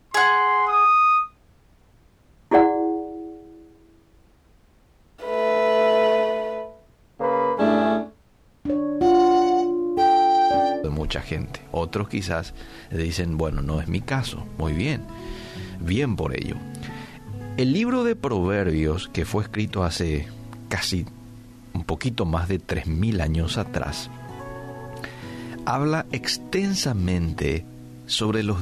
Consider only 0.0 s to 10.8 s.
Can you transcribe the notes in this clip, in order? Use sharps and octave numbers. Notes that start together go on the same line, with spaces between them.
G#4 F#5 C6
D#6
E4 F#4 G#4 D5 F#5
A3 B4
C#3 A#3 B4
G2 A3 C#4 D4 E4 G#4
D4 C#5
F4 F#5
A4 G5
C#4 D5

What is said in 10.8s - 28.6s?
de mucha gente. Otros quizás dicen, bueno, no es mi caso. Muy bien, bien por ello. El libro de Proverbios, que fue escrito hace casi un poquito más de 3.000 años atrás, habla extensamente sobre los